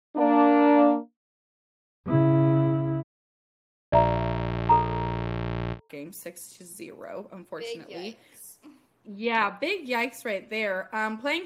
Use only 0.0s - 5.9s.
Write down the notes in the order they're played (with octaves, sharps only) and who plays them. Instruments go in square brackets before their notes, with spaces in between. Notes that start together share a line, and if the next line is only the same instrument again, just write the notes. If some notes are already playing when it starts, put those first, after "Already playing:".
[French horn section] A#3 D4
[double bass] C#3 E4
[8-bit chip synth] A#1 [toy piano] D5 E5 A#5
[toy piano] A4 A#5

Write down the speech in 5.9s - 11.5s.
game 6 to 0, Big unfortunately. yikes. Yeah, big yikes right there. Um, playing